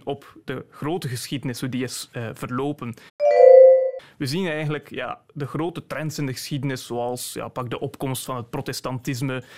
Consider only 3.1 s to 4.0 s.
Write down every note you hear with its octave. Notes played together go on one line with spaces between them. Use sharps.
D5
F5
B4
C5